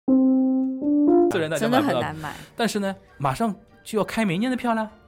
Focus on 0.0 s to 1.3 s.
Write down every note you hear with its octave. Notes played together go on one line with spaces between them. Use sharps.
C4
D4
F4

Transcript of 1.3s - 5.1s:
虽然大家真的买不到，很难买。但是呢，马上就要开明年的票了，